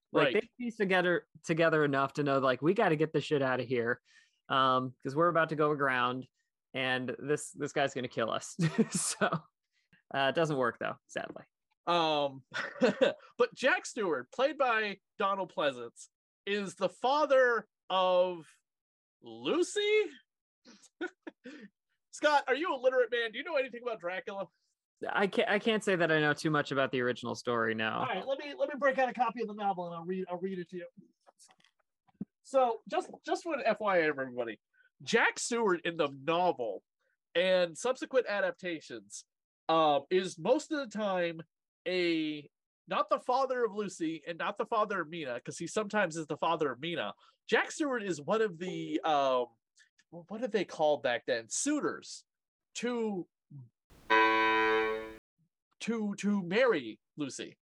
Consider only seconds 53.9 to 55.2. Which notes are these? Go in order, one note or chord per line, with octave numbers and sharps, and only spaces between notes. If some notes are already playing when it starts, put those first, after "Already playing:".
A2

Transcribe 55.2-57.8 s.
to to marry Lucy.